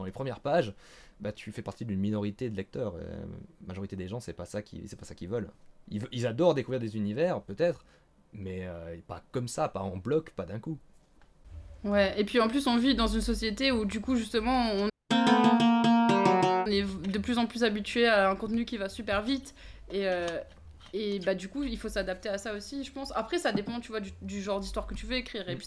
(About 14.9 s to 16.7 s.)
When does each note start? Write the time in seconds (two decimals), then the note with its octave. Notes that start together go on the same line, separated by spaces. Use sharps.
15.10 A#3 C4
15.27 A3 B3
15.44 A#3
15.60 A#3
15.84 A#3
16.09 G3
16.25 F#3
16.42 F#3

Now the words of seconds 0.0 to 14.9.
les premières pages, bah, tu fais partie d'une minorité de lecteurs. La majorité des gens, c'est pas ça qui, c'est pas ça qu'ils veulent. Ils, ve- ils adorent découvrir des univers, peut-être, mais euh, pas comme ça, pas en bloc, pas d'un coup. Ouais, et puis en plus on vit dans une société où du coup justement on